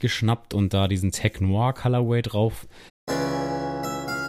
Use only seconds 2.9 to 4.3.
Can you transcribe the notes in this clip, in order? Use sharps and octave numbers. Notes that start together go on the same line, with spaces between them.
C#2 C#3 E3 D5
E5
F5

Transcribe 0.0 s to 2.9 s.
geschnappt und da diesen Tech Noir Colorway drauf